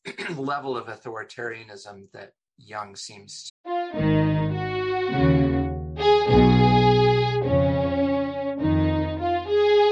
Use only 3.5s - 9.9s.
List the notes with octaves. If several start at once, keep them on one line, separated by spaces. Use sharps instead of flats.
F4
G#1 G#2 D#3 D#4
F#4
D#2 C#3
G#4
B1 B2 G#4
F2 C#3 C#4
F2 D#3 D#4
F4
G#4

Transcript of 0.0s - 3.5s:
level of authoritarianism that Young seems